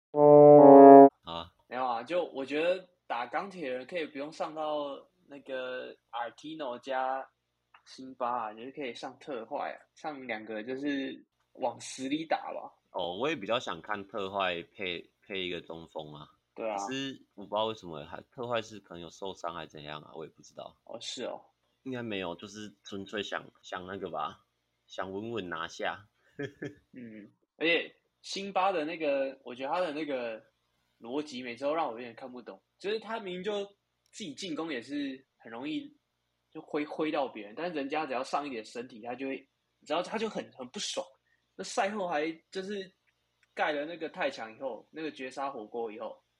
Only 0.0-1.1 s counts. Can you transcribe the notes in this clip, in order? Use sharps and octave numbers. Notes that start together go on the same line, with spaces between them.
D3
C#3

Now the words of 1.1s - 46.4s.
啊，没有啊，就我觉得打钢铁人可以不用上到那个 Artino 加 辛巴啊，就是可以上特坏啊，上两个就是往死里打吧。哦，我也比较想看特坏配配一个中锋啊。对啊。可是我不知道为什么还特坏是可能有受伤还是怎样啊，我也不知道。哦，是哦。应该没有，就是纯粹想想那个吧。想稳稳拿下。嗯，而且辛巴的那个，我觉得他的那个逻辑，每次都让我有点看不懂。就是他明明就自己进攻也是很容易就挥挥到别人，但是人家只要上一点身体，他就会，只要他就很很不爽。那赛后还就是盖了那个太强以后，那个绝杀火锅以后，